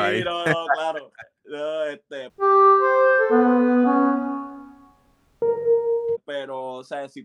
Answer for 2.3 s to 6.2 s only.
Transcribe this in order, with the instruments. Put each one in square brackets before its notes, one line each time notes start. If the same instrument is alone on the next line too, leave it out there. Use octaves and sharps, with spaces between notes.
[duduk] G4
C5
A4
B3
C#4
[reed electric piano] A#4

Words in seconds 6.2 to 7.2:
pero, o sea, si